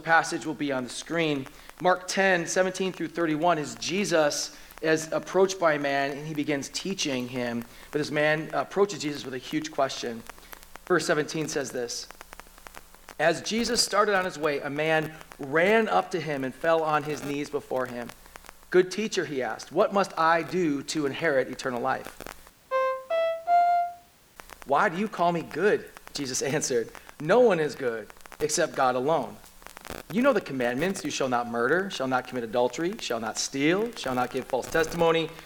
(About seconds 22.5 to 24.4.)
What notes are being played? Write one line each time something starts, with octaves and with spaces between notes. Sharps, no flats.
C5
E5
F5